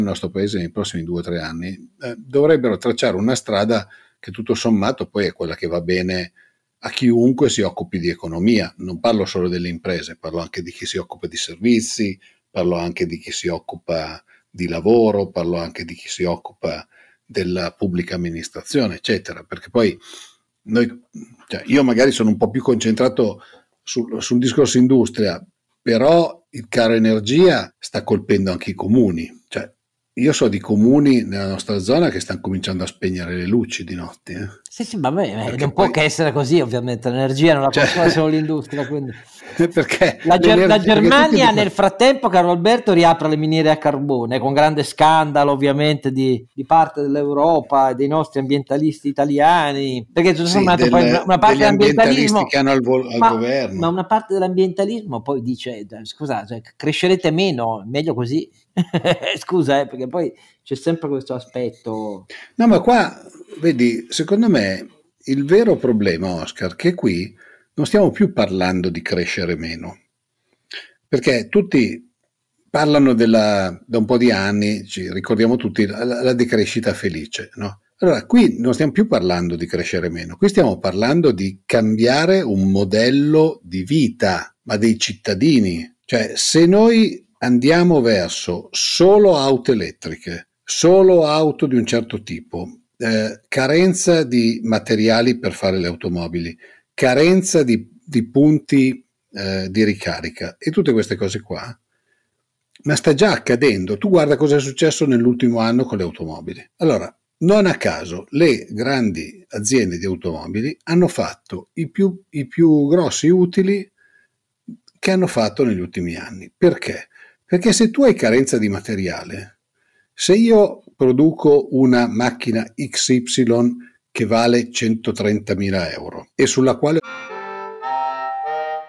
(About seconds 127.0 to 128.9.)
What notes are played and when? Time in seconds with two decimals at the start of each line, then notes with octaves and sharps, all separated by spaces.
127.04 C4 D6 F6
127.30 G3 A4
127.83 E5 G5 A#5 E6
128.15 G5
128.46 A#4 D#5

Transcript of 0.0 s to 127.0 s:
nostro paese nei prossimi due o tre anni, eh, dovrebbero tracciare una strada che tutto sommato poi è quella che va bene a chiunque si occupi di economia. Non parlo solo delle imprese, parlo anche di chi si occupa di servizi, parlo anche di chi si occupa di lavoro, parlo anche di chi si occupa della pubblica amministrazione, eccetera. Perché poi noi, cioè io magari sono un po' più concentrato sul, sul discorso industria, però il caro energia sta colpendo anche i comuni. Cioè, io so di comuni nella nostra zona che stanno cominciando a spegnere le luci di notte. Eh. Sì, sì, vabbè, non poi... può che essere così, ovviamente. L'energia non la cioè... controlla solo l'industria. Quindi... perché la, Ger- la Germania nel frattempo, caro Alberto, riapre le miniere a carbone con grande scandalo, ovviamente, di, di parte dell'Europa e dei nostri ambientalisti italiani. Perché tutto sommato, sì, poi una parte dell'ambientalismo che hanno al, vo- al ma, governo. Ma una parte dell'ambientalismo poi dice: scusa, cioè, crescerete meno, meglio così. Scusa, eh, perché poi c'è sempre questo aspetto. No, ma qua, vedi, secondo me il vero problema, Oscar, che qui non stiamo più parlando di crescere meno, perché tutti parlano della, da un po' di anni, ci ricordiamo tutti la, la decrescita felice, no? Allora, qui non stiamo più parlando di crescere meno, qui stiamo parlando di cambiare un modello di vita, ma dei cittadini. Cioè, se noi andiamo verso solo auto elettriche, solo auto di un certo tipo, eh, carenza di materiali per fare le automobili, carenza di, di punti eh, di ricarica e tutte queste cose qua, ma sta già accadendo. Tu guarda cosa è successo nell'ultimo anno con le automobili. Allora, non a caso le grandi aziende di automobili hanno fatto i più, i più grossi utili che hanno fatto negli ultimi anni. Perché? Perché se tu hai carenza di materiale, se io produco una macchina XY che vale 130.000 euro e sulla quale